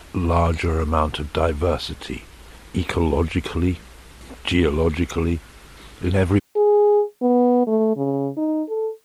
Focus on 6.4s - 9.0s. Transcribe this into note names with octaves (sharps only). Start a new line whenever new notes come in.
G#4
B3
A3
C#3
D#4
A4